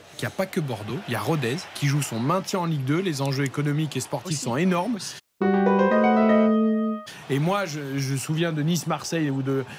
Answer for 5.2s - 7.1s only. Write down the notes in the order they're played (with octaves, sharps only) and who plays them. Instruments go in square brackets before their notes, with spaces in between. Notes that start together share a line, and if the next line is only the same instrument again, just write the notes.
[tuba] G3 [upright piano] F#4
[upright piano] G4
B4
C5
[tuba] A3 [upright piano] D#5
[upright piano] F#5
E5
D#5